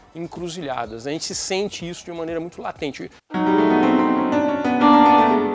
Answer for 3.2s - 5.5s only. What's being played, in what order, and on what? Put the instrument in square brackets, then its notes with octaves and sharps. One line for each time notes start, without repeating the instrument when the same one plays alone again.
[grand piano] F#3 [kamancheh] D#4
[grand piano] G3
G#3
A3
B3
C4
C4
C#4
D4
C#4
B3
[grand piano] A#3 [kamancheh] D4
[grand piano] A#3
B3
A3
G#3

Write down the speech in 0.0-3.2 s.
encruzilhadas. A gente se sente isso de uma maneira muito latente.